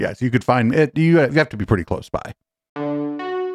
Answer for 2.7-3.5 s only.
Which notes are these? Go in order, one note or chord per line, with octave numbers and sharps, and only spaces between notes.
D3
F#4